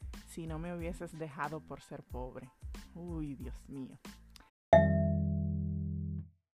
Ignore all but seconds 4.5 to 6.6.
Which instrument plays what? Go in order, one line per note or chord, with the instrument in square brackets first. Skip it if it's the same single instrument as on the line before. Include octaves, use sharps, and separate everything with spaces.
[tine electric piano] F2 D#3 G3 [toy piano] E5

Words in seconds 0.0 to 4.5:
si no me hubieses dejado por ser pobre. Uy, Dios mío.